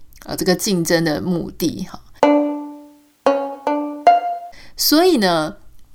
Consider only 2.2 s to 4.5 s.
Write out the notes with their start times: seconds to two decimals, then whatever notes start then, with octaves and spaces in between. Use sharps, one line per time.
2.23 D4
3.26 C#4
3.67 D4
4.07 F5